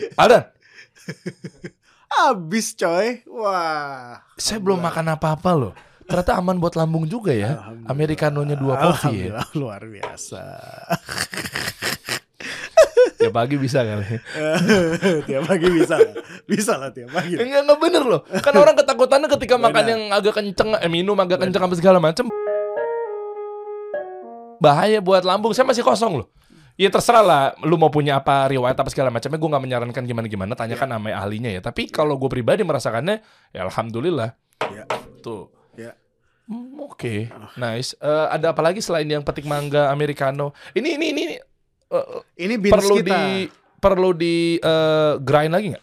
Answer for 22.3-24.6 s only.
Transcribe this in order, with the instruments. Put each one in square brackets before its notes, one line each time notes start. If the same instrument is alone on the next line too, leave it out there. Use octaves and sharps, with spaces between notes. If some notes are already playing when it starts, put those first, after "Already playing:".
Already playing: [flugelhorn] G#4
[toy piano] D#5
[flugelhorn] A#4 [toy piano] D5
[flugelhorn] G#4
G#4
G#4
[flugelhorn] F#4 [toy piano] D5
[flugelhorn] A#3